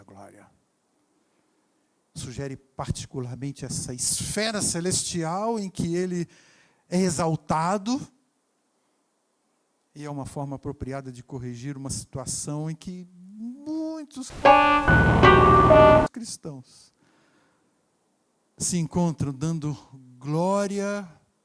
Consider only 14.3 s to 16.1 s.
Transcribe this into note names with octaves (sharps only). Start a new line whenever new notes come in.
D4 C#5 G#5
A#1 D#2 G#2 B2 F#6
F#4 G4
D4 D#5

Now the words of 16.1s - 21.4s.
cristãos se encontram dando glória